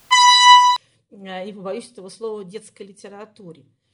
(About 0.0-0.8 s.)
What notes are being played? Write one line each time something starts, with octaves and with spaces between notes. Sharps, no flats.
B5